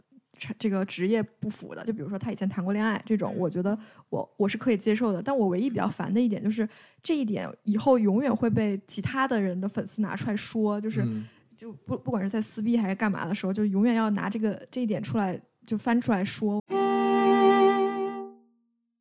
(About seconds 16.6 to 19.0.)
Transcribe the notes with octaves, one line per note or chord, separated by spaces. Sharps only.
A#3 G4